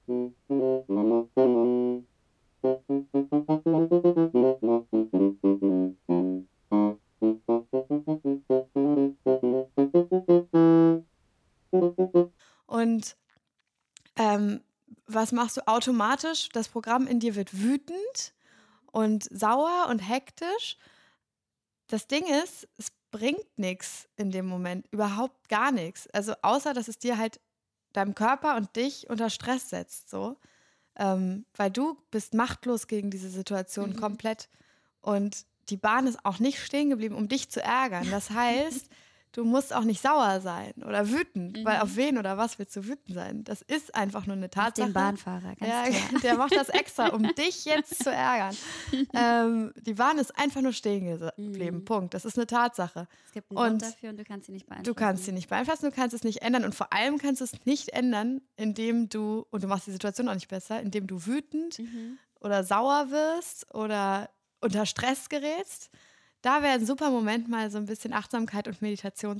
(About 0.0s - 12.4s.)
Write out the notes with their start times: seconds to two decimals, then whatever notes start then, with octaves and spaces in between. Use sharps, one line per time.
0.09 B2
0.50 C#3
0.60 C3
0.89 G2
0.96 G#2
1.03 A2
1.11 A#2
1.37 C3
1.46 B2
1.55 A#2
1.64 B2
2.64 C3
2.89 C#3
3.14 C#3
3.32 D3
3.49 D#3
3.66 E3
3.74 D#3
3.78 E3
3.91 F3
4.04 F3
4.16 E3
4.35 B2
4.42 C3
4.63 A2
4.68 A#2
4.93 A2
5.13 F#2
5.19 G2
5.44 G2
5.62 G2
5.69 F#2
6.09 F2
6.21 F#2
6.72 G#2
7.22 A2
7.48 A#2
7.73 C3
7.91 D3
8.07 D#3
8.25 C#3
8.50 C3
8.76 C#3
8.86 D3
8.96 C#3
9.26 C3
9.43 B2
9.52 C3
9.78 C#3
9.94 F3
10.12 F#3
10.29 F3
10.54 E3
11.74 F#3
11.81 F3
11.99 F#3
12.15 F3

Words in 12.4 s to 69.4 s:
Und ähm, was machst du automatisch? Das Programm in dir wird wütend und sauer und hektisch. Das Ding ist, es bringt nichts in dem Moment, überhaupt gar nichts. Also außer, dass es dir halt deinem Körper und dich unter Stress setzt, so. Ähm, weil du bist machtlos gegen diese Situation mhm. komplett. Und die Bahn ist auch nicht stehen geblieben, um dich zu ärgern. Das heißt, du musst auch nicht sauer sein oder wütend, Mhm. weil auf wen oder was willst du wütend sein? Das ist einfach nur eine Auf Tatsache. den Bahnfahrer, ganz Ja, klar. der macht das extra, um dich jetzt zu ärgern. ähm, die Bahn ist einfach nur stehen geblieben. Punkt. Das ist eine Tatsache. Es gibt einen Und Grund dafür und du kannst sie nicht beeinflussen. Du kannst sie nicht beeinflussen, du kannst es nicht ändern und vor allem kannst du es nicht ändern, indem du, und du machst die Situation auch nicht besser, indem du wütend oder sauer wirst oder unter Stress gerätst. Da wäre ein super Moment, mal so ein bisschen Achtsamkeit und Meditation